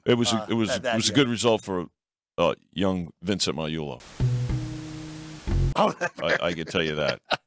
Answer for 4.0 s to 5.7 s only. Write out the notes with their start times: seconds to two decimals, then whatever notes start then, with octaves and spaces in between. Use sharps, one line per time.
4.20 B2
4.49 D#3
5.47 F1 F4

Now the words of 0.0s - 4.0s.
It was uh, a, it was that- that it was a good result for uh, young Vincent Magliulo.